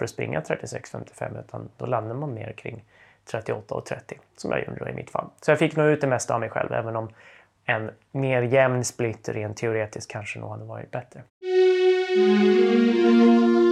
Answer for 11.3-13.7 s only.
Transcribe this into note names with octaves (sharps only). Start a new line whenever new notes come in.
F#4
G#3
A#3
F4
F4